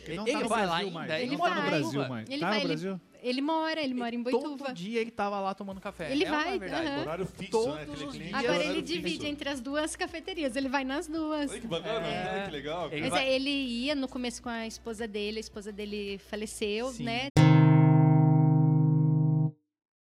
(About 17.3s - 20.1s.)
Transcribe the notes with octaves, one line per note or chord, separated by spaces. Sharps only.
C3 D#3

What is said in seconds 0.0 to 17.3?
Ele não ele tá no vai lá Brasil ainda. Ele, Ele não tá no. Brasil mais. Ele Tá vai, no ele- Brasil? Ele mora, ele mora em Boituva. Todo dia ele tava lá tomando café. Ele é uma vai, verdade. aham. Horário fixo, Todos né? Aquele cliente. dias. Agora ele fixo. divide entre as duas cafeterias, ele vai nas duas. Olha que bacana, É. que legal. Ele Mas vai- é, ele ia no começo com a esposa dele, a esposa dele faleceu, Sim. né?